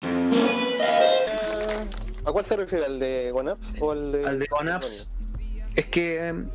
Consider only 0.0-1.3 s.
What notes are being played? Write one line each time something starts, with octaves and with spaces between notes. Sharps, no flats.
F2
A#3 C#4
B4
D#5 F5
C5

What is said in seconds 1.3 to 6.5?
a. ¿A cuál se refiere? ¿Al de One Ups o al de.? Al de One Ups. Es que,